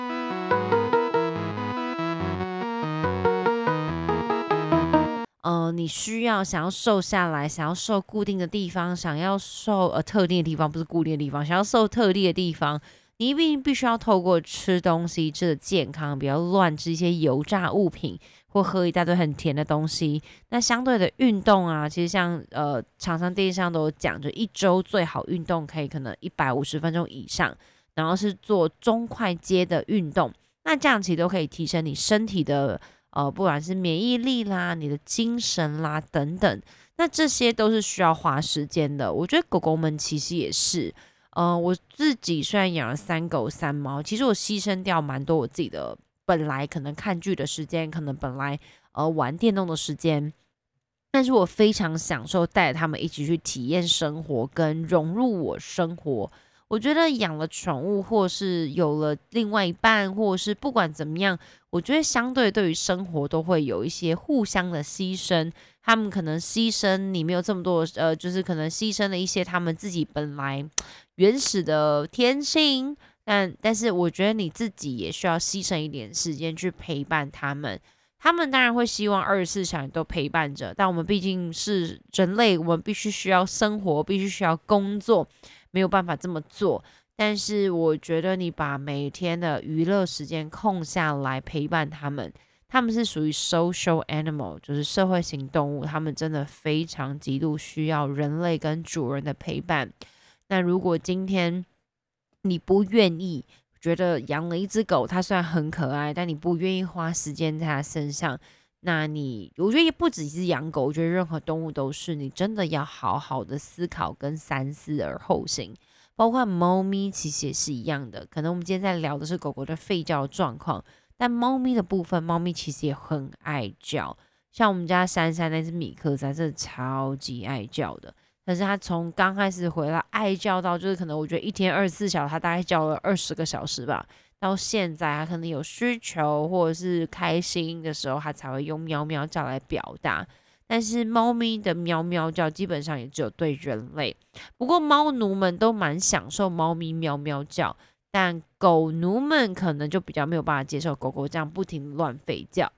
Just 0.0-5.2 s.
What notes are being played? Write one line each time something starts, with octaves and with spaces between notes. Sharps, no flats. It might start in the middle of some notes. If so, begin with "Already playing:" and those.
Already playing: B3
E4
F#3
G#2 B4
B3 A#4
E4 A#4
E3 A#4
G#2
B3
E4
E3
F#2
F#3
A#3
D#3
F#2 B4
F#3 A#4
A#3 A#4
D#3 B4
E2
A#3 G#4
E4 G#4
D#3 G#4
E2 E4
A#3 D#4